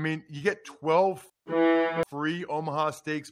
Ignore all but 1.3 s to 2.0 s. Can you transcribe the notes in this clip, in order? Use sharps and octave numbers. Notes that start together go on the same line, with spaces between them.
E3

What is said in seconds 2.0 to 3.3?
free Omaha Steaks